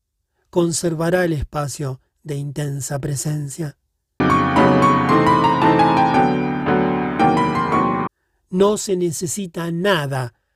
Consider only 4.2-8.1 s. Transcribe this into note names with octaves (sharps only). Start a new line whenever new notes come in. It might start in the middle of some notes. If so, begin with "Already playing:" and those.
Already playing: F2 C#3 F#3 B3 D#4 D6
C#6
F2 C#3 F#3 B3 D#4 B5
C#6
C3 E3 A3 C4 D#4 C6
B5
A#5
C3 E3 A3 C4 D#4 A5
G#5
G5
D2 D3 F#3 B3 G5
D2 D3 F#3 B3
E2 C3 D#3 F#3 A#3 G5
B5
C6
E2 C3 D#3 F#3 A#3 C#6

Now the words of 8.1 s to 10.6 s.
No se necesita nada